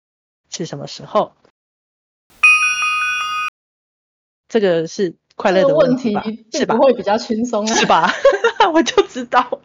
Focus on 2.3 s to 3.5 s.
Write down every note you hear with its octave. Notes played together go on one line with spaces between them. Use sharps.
D#6 D#7
F#6
D#6
F#6
D#6